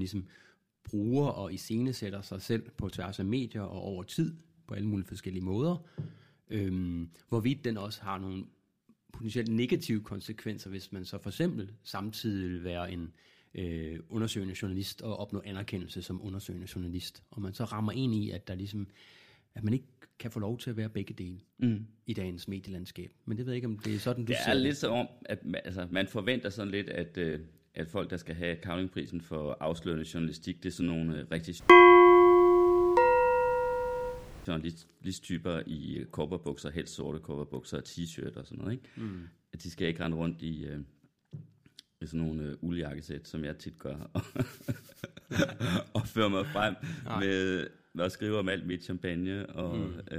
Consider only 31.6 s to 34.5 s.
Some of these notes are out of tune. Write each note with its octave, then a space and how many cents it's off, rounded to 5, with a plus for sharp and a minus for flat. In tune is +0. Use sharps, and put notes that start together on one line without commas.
F4 +25 C#6 +0
B4 +20 A#5 +25